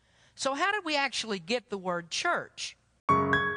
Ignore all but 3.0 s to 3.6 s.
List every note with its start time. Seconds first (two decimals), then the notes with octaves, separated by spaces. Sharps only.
3.09 F#2 C#3 G#3 C#6
3.33 G#6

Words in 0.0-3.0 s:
So, how did we actually get the word church?